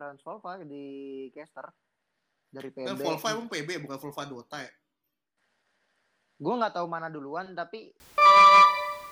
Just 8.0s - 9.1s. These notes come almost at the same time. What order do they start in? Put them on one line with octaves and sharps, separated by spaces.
D5 D6 B5